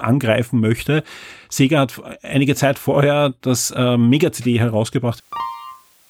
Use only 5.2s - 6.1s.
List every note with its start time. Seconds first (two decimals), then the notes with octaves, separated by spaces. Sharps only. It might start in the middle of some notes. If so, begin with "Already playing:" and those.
5.32 D6
5.36 A#5
5.40 C6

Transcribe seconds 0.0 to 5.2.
angreifen möchte. Sega hat einige Zeit vorher das äh, Mega-CD herausgebracht